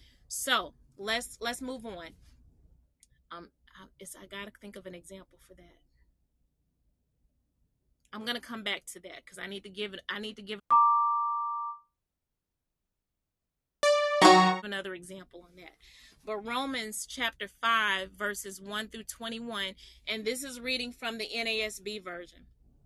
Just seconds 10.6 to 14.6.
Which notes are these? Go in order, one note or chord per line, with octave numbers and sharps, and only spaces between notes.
A#5 D6
D5
D#3 F#3 F#4 A#5 C#6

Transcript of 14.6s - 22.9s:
another example on that. But Romans chapter 5 verses 1 through 21 and this is reading from the NASB version.